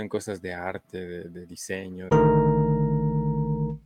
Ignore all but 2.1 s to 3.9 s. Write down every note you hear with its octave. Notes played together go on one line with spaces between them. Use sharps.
A1 D3 D#3 A3 A#4 A#5